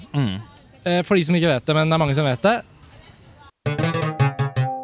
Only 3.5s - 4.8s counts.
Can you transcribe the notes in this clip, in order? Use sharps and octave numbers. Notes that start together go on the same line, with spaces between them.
D3
D#3
E3
E3
D#3
C#3
C#3
C3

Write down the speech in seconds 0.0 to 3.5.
Mm. For de som ikke vet det, men det er mange som vet det.